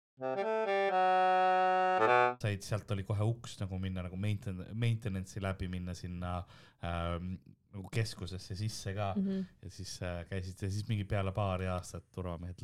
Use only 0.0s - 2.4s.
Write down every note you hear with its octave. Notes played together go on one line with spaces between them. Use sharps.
C3
G3
A3
G3
F#3
A2
B2